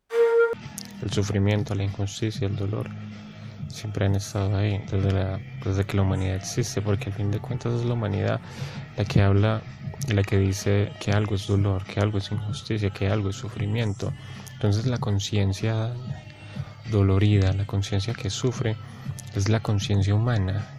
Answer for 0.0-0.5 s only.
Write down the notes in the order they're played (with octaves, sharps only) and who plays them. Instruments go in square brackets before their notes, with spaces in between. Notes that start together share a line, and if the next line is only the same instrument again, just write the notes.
[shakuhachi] A#4